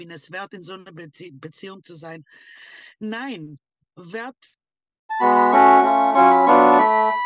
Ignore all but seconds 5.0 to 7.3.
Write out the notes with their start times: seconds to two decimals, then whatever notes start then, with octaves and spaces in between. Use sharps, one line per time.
5.10 A5
5.20 G#3 B3 F#4 B5
5.35 B5
5.52 A3 C#4 F#4 C#6
5.82 A3 C#4 F4
6.14 F#3 C#4 F4 C#6
6.31 B5
6.46 F#3 B3 D4 F4 C#6
6.72 A5
6.78 A3 B5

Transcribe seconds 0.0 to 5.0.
bin es wert, in so einer Bezie Beziehung zu sein. Nein, Wert,